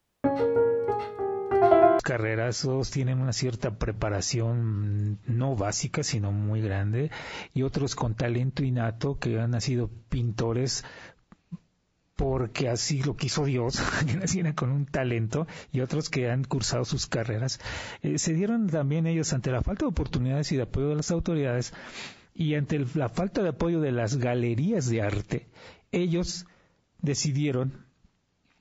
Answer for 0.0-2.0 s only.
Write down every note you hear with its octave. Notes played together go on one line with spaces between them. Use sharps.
C#4
A#4
A#4
G#4
G4
G4
F4
E4
F4